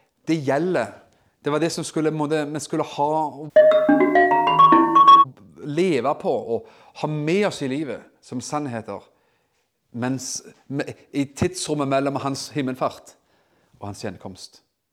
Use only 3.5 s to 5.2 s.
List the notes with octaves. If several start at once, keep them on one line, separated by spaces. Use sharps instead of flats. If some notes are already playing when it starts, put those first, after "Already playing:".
D#5
E6
D4
F#4
F5
A#5
B5
C#6
E4
C#6
C#6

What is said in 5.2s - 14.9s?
leve på og ha med oss i livet som sannheter. Mens, I tidsrommet mellom hans himmelfart og hans gjenkomst.